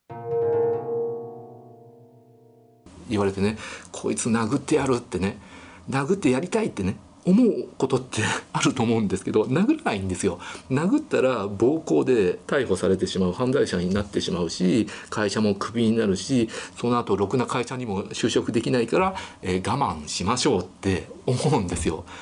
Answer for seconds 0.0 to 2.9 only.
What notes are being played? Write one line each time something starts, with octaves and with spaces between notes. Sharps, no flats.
A#2
A#2
G#2
A2
A#2
B2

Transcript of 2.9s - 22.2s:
言われてねこいつ殴ってやるってね殴ってやりたいってね思うことってあると思うんですけど殴らないんですよ。殴ったら暴行で逮捕されてしまう犯罪者になってしまうし会社もクビになるしその後ろくな会社にも就職できないから、えー、我慢しましょうって思うんですよ。